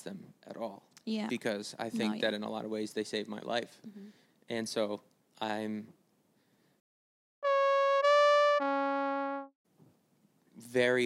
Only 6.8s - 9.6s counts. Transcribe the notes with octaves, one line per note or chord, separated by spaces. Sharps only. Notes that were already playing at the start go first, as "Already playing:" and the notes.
C#5
D5
C#4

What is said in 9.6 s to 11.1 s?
very